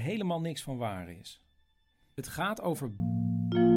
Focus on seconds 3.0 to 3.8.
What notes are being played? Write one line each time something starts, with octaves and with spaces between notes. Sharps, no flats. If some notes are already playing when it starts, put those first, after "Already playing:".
Already playing: A2 F3 A#3
F3 A#3 F4